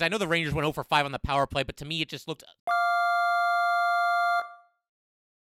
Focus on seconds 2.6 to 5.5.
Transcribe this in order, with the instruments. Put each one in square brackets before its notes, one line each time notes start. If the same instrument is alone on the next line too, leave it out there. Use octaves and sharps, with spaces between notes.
[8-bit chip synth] F5 D6 F6